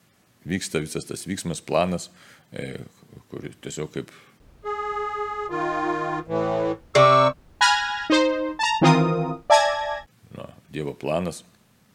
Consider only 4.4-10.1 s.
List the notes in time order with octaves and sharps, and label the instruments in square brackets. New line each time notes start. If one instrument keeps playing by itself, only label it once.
[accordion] G#4
D#3 F4
A2 E3
[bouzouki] C3 D5 [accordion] C#6 E6
[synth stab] G#5 B5 F6 F#6 G#6 A#6
D#4 C5
A5 A#5
D#3 E3 C4 F4 A#4 D#6
D5 E5 G#5 A5 G#6 A#6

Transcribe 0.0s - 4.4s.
vyksta visas tas vyksmas, planas, e, kur tiesiog kaip